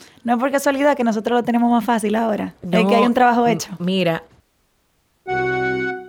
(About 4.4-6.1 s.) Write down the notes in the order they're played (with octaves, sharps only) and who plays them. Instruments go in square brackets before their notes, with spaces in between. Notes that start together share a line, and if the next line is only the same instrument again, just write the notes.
[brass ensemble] C2 F#4 [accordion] F#5